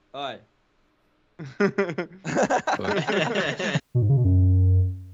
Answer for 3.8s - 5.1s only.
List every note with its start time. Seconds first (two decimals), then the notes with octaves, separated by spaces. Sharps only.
3.95 B2
4.02 G#2
4.09 C#3
4.17 B2
4.24 F#2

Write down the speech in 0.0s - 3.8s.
olha.